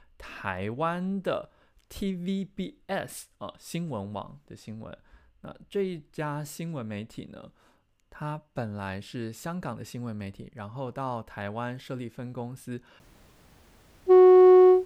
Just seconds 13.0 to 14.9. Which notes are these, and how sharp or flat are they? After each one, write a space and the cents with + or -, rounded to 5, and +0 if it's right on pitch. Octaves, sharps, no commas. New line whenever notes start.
F#4 -10